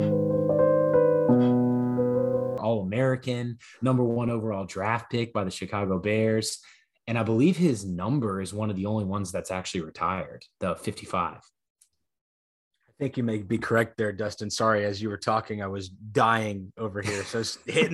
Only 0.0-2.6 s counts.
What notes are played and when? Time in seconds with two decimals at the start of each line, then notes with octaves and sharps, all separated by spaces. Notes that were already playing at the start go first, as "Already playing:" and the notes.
Already playing: G#2 D#3 C5
0.11 B4
0.30 C5
0.35 B4
0.49 D5
0.59 C5
0.93 B4
1.28 B2
1.97 B4
2.15 C5
2.33 C5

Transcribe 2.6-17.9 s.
All American, number one overall draft pick by the Chicago Bears. And I believe his number is one of the only ones that's actually retired, the 55. I think you may be correct there, Dustin. Sorry, as you were talking, I was dying over here. So hitting